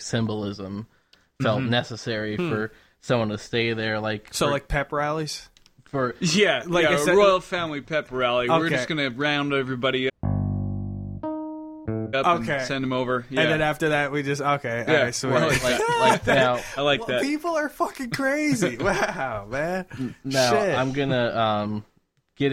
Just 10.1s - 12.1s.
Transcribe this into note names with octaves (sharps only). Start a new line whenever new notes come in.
G1
D#4
A2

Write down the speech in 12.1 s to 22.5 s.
up Okay. and send them over. Yeah, And then after that, we just okay. Yeah. All right, sweet. Well, like, like now. I like Well, that. people are fucking crazy. wow, man. Now Shit. I'm gonna um, get